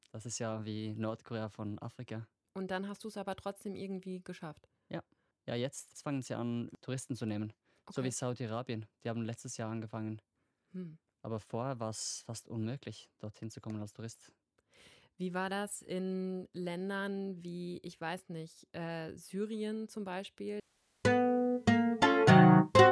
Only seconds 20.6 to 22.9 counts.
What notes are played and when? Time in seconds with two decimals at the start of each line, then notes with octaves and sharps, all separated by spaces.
21.05 B3
21.67 A#3
22.02 C#4 F4 A4
22.27 C3 D#3 F#3
22.75 C4 F#4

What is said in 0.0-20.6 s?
das ist ja wie Nordkorea von Afrika. Und dann hast du es aber trotzdem irgendwie geschafft. Ja. Ja, jetzt fangen sie an, Touristen zu nehmen. Okay. So wie Saudi-Arabien. Die haben letztes Jahr angefangen. Hm. Aber vorher war es fast unmöglich, dorthin zu kommen als Tourist. Wie war das in Ländern wie, ich weiß nicht, äh, Syrien zum Beispiel?